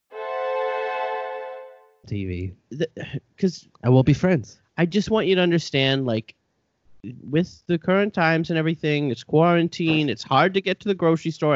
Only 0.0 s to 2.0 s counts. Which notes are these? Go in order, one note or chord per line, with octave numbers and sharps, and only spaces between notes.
A4 C5 E5 F#5 A5